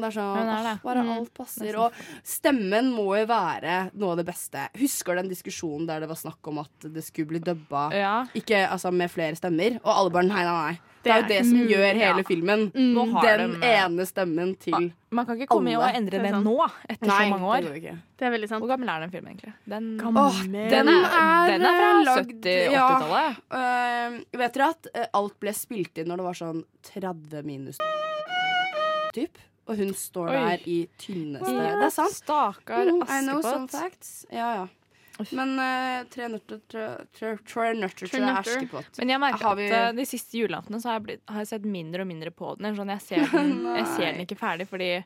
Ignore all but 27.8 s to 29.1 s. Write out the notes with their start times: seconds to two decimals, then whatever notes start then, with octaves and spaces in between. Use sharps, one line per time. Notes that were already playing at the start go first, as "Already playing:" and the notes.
Already playing: D#5
28.29 F#5
28.76 D#5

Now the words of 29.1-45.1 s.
typ? Og hun står Oi. der i tynneste Ja, Det er sant. Stakkar Mm, I know some facts. Ja, ja. Men uh, tre nøtter tre, tre, tre nøtter til Askepott. Men jeg merker vi- at uh, de siste julaftene så har jeg, blitt, har jeg sett mindre og mindre på den. Sånn, jeg, ser den jeg ser den ikke ferdig fordi